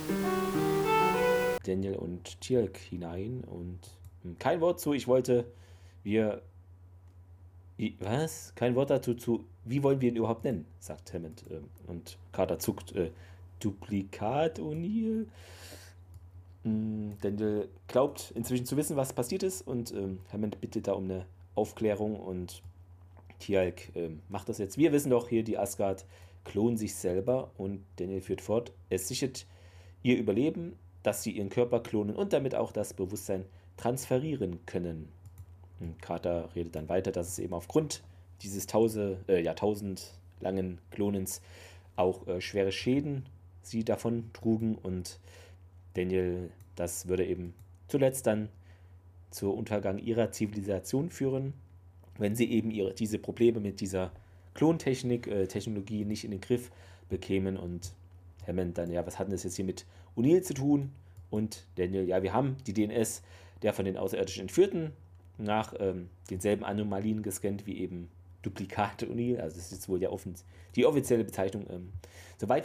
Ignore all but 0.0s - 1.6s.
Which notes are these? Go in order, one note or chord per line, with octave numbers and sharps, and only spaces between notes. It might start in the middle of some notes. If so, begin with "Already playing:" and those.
Already playing: D#3
G3
F#4
D#3 G4
A4
F#3
B4